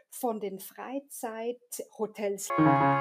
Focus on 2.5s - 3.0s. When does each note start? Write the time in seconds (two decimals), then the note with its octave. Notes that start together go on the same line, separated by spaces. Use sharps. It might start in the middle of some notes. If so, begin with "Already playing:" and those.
Already playing: F4 G#4 C#5
2.58 D#3
2.66 C#3
2.81 C#3